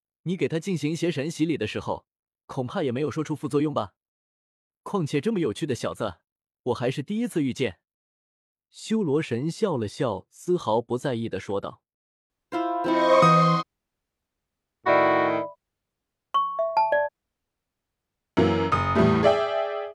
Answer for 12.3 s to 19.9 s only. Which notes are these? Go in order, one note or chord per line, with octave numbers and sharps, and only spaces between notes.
E4 F4 C5
F3 C4 E4 C5 D#5 C#6
E3 F#5 C6 D#6
A2 D#3 E4 F#4 D5 E5 B5
C#6
E5
A5
D5
F#2 E3 F#3 A#3
F#1 D#6
E2 A2 E3 G3 A3
G#4 D5 E5 G5